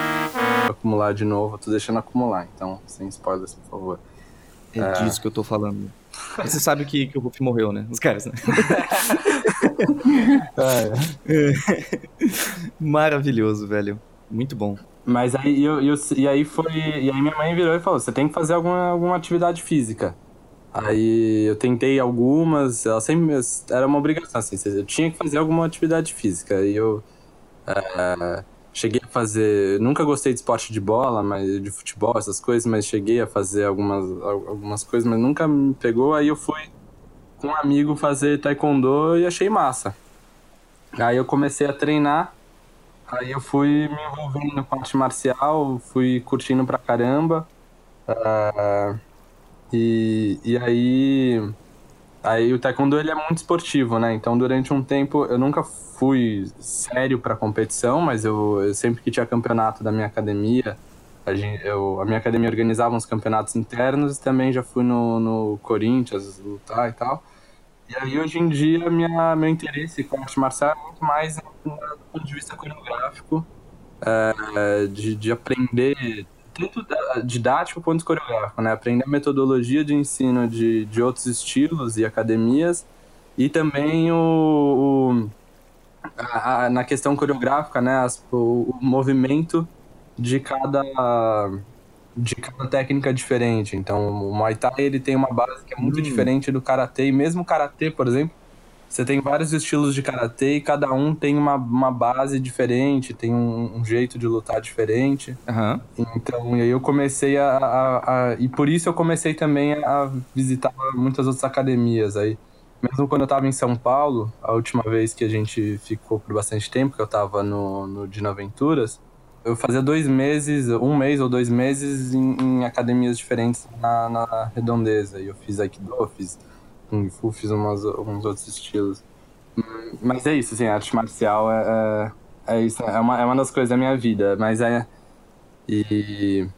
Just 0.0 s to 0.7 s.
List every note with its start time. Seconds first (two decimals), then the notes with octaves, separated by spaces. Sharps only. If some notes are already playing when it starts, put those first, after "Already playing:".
Already playing: D#3 A#3 E4
0.35 A#2 A#3 B3 C#4